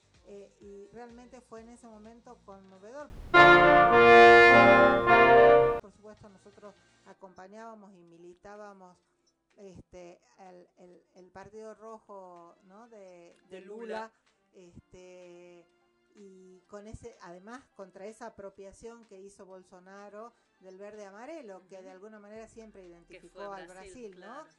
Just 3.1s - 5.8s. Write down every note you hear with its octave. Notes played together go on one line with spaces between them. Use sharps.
D3 F3 A#3 F4
D4
A#2 A#3 F4
A#2 G3 C4
C3 A#3 F4
D4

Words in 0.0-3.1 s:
Eh, y realmente fue en ese momento conmovedor.